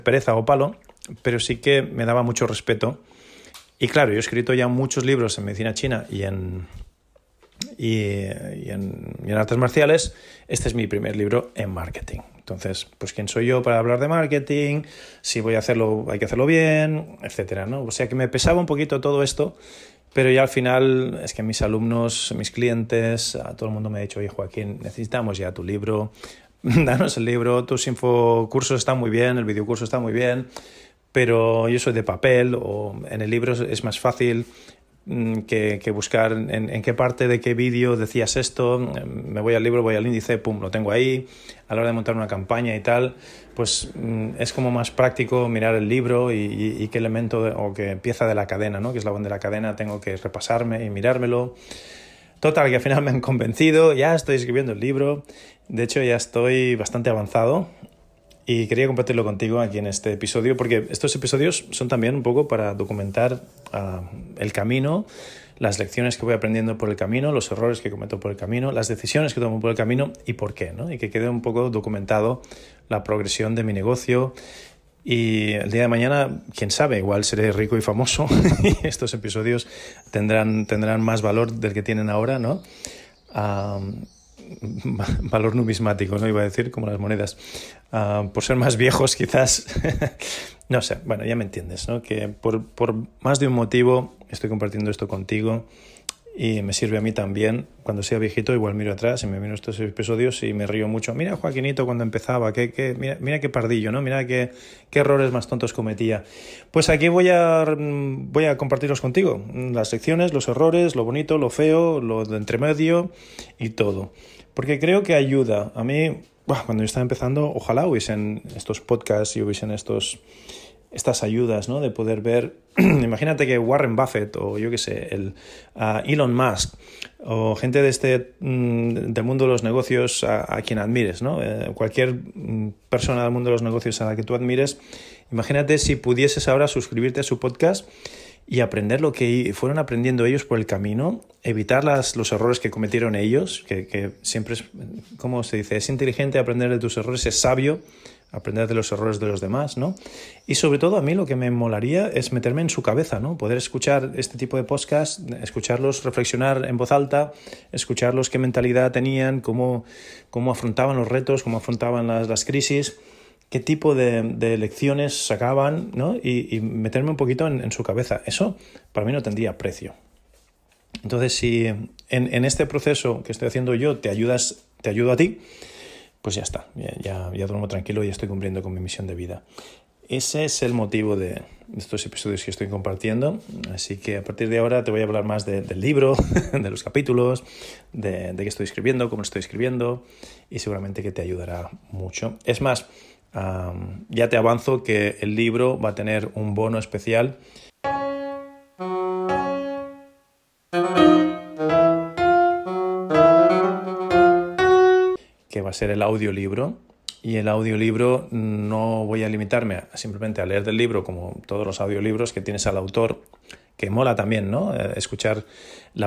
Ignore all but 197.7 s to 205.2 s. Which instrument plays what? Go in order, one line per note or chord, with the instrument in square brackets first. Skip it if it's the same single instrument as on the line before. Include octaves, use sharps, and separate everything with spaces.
[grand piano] C#4
[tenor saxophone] F#3
[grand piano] C#4
[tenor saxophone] F3
F#3
[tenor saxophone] F3 [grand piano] D#4
[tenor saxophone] D#3
[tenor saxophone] E3 [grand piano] E4
[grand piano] F4
[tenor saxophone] F#3
[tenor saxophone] D#3 [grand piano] E4
[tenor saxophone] E3
F3
F#3
G3
F#3
F#3
[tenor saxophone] F3 [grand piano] F4
[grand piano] F#4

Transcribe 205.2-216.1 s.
que va a ser el audiolibro. Y el audiolibro no voy a limitarme simplemente a leer del libro como todos los audiolibros que tienes al autor que mola también, ¿no? Eh, escuchar la